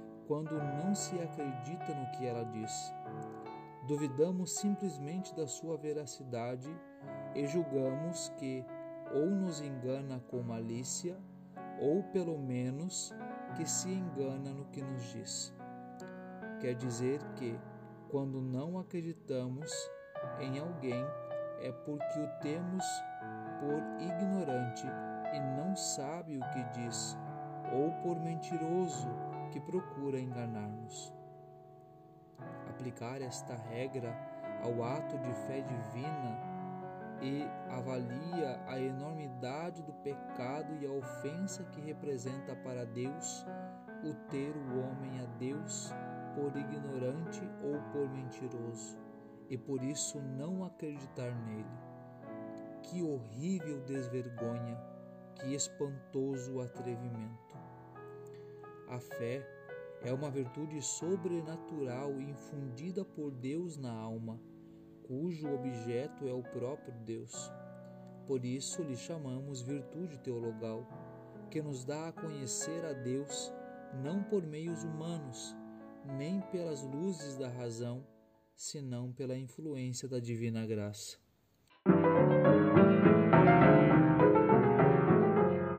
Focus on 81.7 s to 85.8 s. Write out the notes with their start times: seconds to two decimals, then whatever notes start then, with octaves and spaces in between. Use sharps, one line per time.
81.86 G2 E3 G3
82.04 B4
82.15 D2 D3 F#3 C5
82.31 C5
82.44 G2 D#3 G#3 C#5
82.74 A2 E3 G3
83.02 A2 E3 G#3
83.33 E2 C3 D#3 F#3
83.47 F5
83.61 D#2 D3 F3 G#3 E5
83.90 E2 C3 D#3
84.19 G#2 F3 G#3 B4
84.35 A4
84.49 C#2 B2 G3 A4
84.63 G#4
84.79 E2 C#3 F#3 G4
85.08 A2 E3 G#3 F#4
85.23 G4
85.36 F#2 C#3 F3 G#4